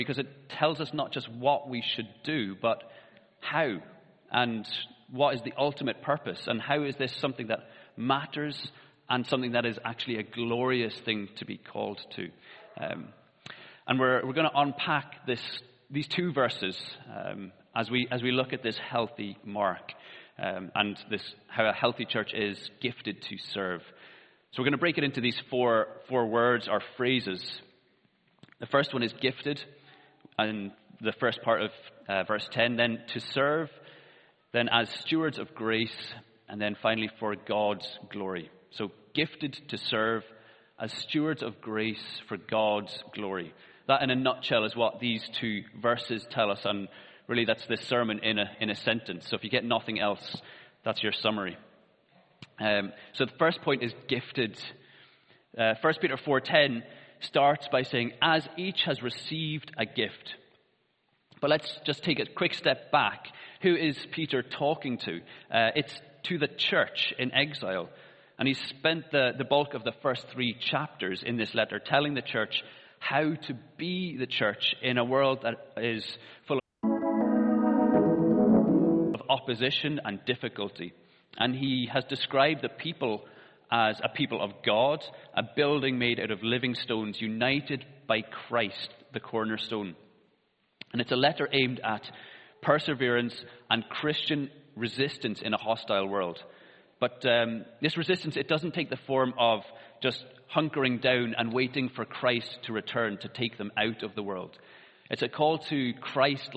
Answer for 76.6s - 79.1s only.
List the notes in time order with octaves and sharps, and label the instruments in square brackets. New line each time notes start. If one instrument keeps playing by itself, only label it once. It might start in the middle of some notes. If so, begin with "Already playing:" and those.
[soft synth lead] A3 [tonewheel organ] C#4 E4
[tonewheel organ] C#4 E4
[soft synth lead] A3 [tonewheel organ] B3 D#4
[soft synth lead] A3
C#4
A3
[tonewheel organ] E3 G#3 [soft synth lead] A3
[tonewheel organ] E3
[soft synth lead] A3
[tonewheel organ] E3
[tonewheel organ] G#3 B3 [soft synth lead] A3
[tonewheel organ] F#3 A3 [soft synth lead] C#4
[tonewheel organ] E3 [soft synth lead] D#4
[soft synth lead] F#4
E4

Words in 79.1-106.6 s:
of opposition and difficulty. And he has described the people as a people of God, a building made out of living stones, united by Christ, the cornerstone. And it's a letter aimed at perseverance and Christian resistance in a hostile world. But um, this resistance, it doesn't take the form of just hunkering down and waiting for Christ to return to take them out of the world. It's a call to Christ